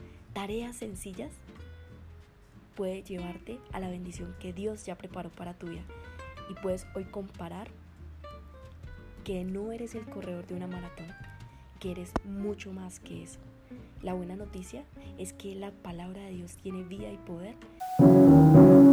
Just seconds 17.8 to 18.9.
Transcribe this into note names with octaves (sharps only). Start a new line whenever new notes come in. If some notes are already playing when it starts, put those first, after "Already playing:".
Already playing: F#5
C#3 F#3 C#4 E4
D#2
C#3 F#3 C#4 E4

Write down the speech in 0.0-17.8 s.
tareas sencillas puede llevarte a la bendición que Dios ya preparó para tu vida. Y puedes hoy comparar que no eres el corredor de una maratón, que eres mucho más que eso. La buena noticia es que la palabra de Dios tiene vida y poder